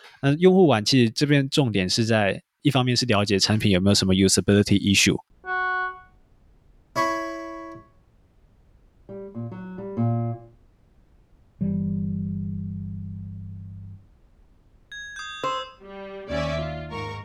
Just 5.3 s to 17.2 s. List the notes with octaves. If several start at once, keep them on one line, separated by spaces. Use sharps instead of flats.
F#4
E4 C#5 B5 C#6
G3
A#2
F#3
G3
A#2
G1 E3 G3
G#6
D#6 G6
C5 E6
G3
D#2 C#4 D5 E5
F4
G#2 A#4 C#6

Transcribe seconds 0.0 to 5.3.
那用户玩，其实这边重点是在一方面是了解产品有没有什么 usability issue。